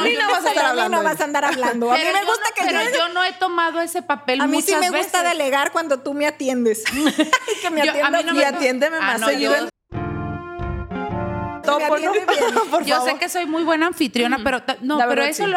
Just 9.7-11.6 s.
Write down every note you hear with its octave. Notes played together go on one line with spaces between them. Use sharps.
E1 G#2 D3 F4
F#1 C2
F#3 C4 G#4 F5
E1 A2 F#3 D4 F4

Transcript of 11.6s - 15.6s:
topo, ¿no? Yo sé que soy muy buena anfitriona, pero ta- no, pero eso lo